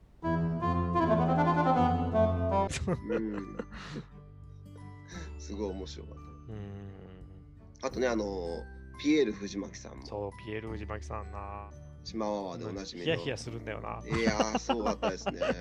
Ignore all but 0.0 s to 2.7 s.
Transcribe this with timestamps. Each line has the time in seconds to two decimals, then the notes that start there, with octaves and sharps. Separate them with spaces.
0.23 E2 E4
0.61 F2 F4
0.94 F4
0.99 E2 E4
1.08 A3
1.18 B3
1.27 C4
1.37 D4
1.46 F4
1.56 D4
1.65 C4
1.75 F2 B3
2.13 F2 A3
2.51 G3